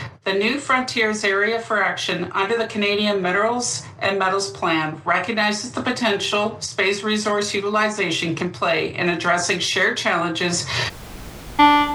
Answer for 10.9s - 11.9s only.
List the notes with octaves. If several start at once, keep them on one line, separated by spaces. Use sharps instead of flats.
D4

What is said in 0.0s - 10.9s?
the New Frontiers Area for Action under the Canadian Minerals and Metals Plan recognizes the potential space resource utilization can play in addressing shared challenges,